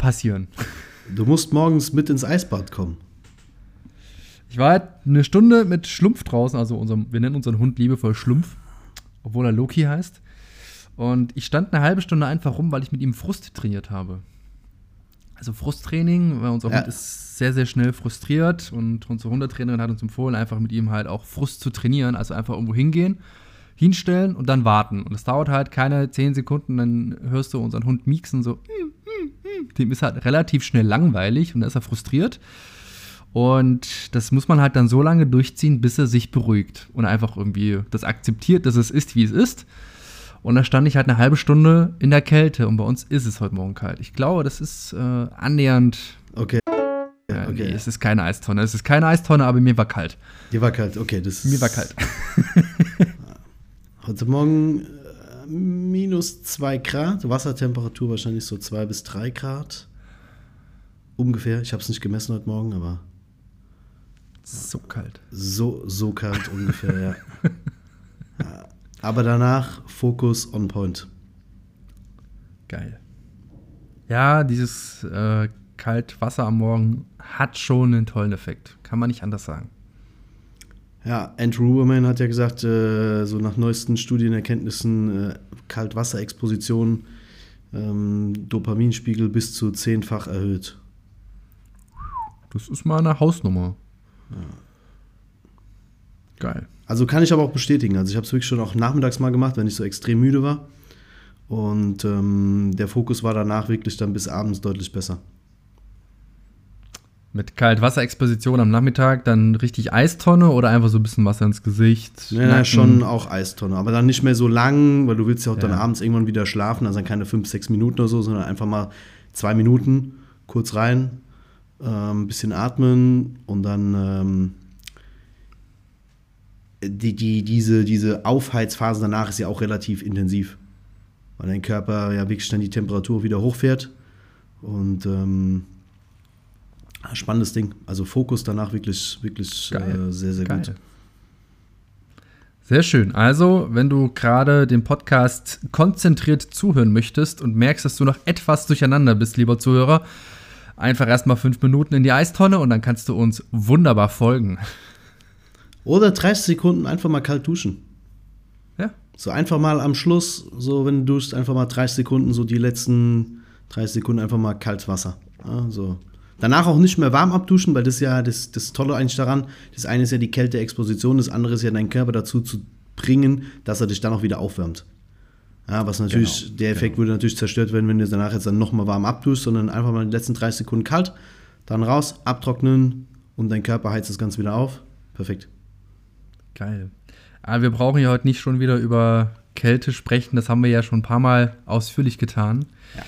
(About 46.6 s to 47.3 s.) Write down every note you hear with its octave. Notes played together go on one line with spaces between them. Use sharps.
E4
A4
C#4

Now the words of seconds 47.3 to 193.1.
Ja, okay. Nee, es ist keine Eistonne. Es ist keine Eistonne, aber mir war kalt. Dir war kalt, okay. Das Mir war kalt. Heute Morgen äh, minus 2 Grad, Wassertemperatur wahrscheinlich so 2 bis 3 Grad. Ungefähr. Ich habe es nicht gemessen heute Morgen, aber So kalt. so, so kalt ungefähr, ja. Ja. Aber danach Fokus on point. Geil. Ja, dieses äh, Kaltwasser am Morgen hat schon einen tollen Effekt. Kann man nicht anders sagen. Ja, Andrew Huberman hat ja gesagt, äh, so nach neuesten Studienerkenntnissen, äh, Kaltwasserexposition, ähm, Dopaminspiegel bis zu zehnfach erhöht. Das ist mal eine Hausnummer. Geil. Also kann ich aber auch bestätigen. Also ich habe es wirklich schon auch nachmittags mal gemacht, wenn ich so extrem müde war. Und ähm, der Fokus war danach wirklich dann bis abends deutlich besser. Mit Kaltwasserexposition am Nachmittag dann richtig Eistonne oder einfach so ein bisschen Wasser ins Gesicht? Ja, Nacken? schon auch Eistonne, aber dann nicht mehr so lang, weil du willst ja auch dann Ja. abends irgendwann wieder schlafen, also dann keine fünf, sechs Minuten oder so, sondern einfach mal zwei Minuten kurz rein, ähm, bisschen atmen und dann ähm, die, die, diese, diese Aufheizphase danach ist ja auch relativ intensiv, weil dein Körper ja wirklich dann die Temperatur wieder hochfährt und ähm, spannendes Ding. Also Fokus danach wirklich, wirklich äh, sehr, sehr Geil. gut. Sehr schön. Also, wenn du gerade den Podcast konzentriert zuhören möchtest und merkst, dass du noch etwas durcheinander bist, lieber Zuhörer, einfach erstmal fünf Minuten in die Eistonne und dann kannst du uns wunderbar folgen. Oder 30 Sekunden einfach mal kalt duschen. Ja, So einfach mal am Schluss, so wenn du duschst, einfach mal 30 Sekunden, so die letzten 30 Sekunden einfach mal kaltes Wasser. Ja, so. Danach auch nicht mehr warm abduschen, weil das ist ja das, das Tolle eigentlich daran. Das eine ist ja die Kälteexposition, das andere ist ja deinen Körper dazu zu bringen, dass er dich dann auch wieder aufwärmt. Ja, was natürlich, Genau, der Effekt würde natürlich zerstört werden, wenn du danach jetzt dann nochmal warm abduschst, sondern einfach mal die letzten 30 Sekunden kalt, dann raus, abtrocknen und dein Körper heizt das Ganze wieder auf. Perfekt. Geil. Aber wir brauchen ja heute nicht schon wieder über Kälte sprechen. Das haben wir ja schon ein paar Mal ausführlich getan.